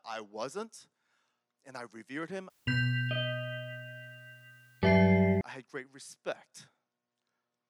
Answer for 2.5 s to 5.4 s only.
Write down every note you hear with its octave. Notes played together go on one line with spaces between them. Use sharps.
B2 G6 B6 F7
D#5
G2 F#3 G3 E5 C7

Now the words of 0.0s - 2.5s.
I wasn't. And I revered him.